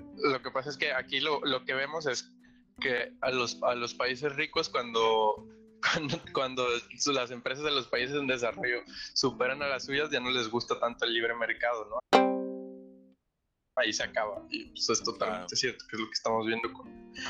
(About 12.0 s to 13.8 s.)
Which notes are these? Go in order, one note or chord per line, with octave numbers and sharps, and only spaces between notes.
G3 C4